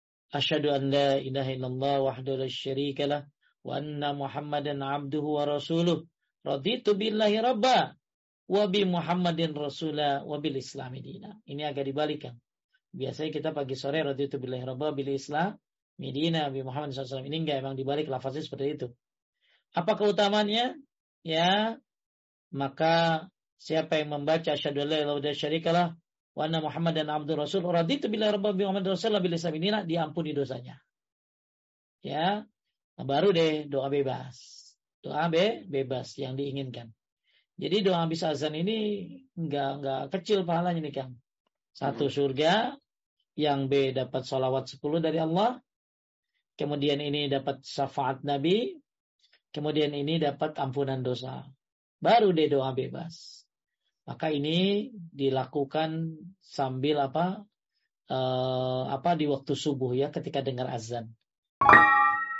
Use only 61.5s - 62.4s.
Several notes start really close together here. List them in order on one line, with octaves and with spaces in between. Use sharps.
C#6 G#5 D6 A#6 E6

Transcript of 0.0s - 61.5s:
asyhadu an la ilaha illallah wahdahu la syarikalah wa anna Muhammadan abduhu wa rasuluh. Raditu billahi rabba wa bi Muhammadin rasula wa bil islami dina. Ini agak dibalikan. Biasanya kita pagi sore raditu billahi rabba bil islam Medina Nabi Muhammad SAW ini enggak emang dibalik lafaznya seperti itu. Apa keutamaannya? Ya, maka siapa yang membaca asyhadu alla ilaha illallah syarikalah wa anna Muhammadan abdur rasul raditu bila rabbi Muhammad rasulullah bil islam diampuni dosanya. Ya, baru deh doa bebas. Doa be, bebas yang diinginkan. Jadi doa habis azan ini enggak enggak kecil pahalanya nih Kang. Satu hmm. surga, yang B dapat salawat 10 dari Allah, kemudian ini dapat syafaat Nabi, kemudian ini dapat ampunan dosa. Baru deh doa bebas. Maka ini dilakukan sambil apa? Uh, apa di waktu subuh ya ketika dengar azan.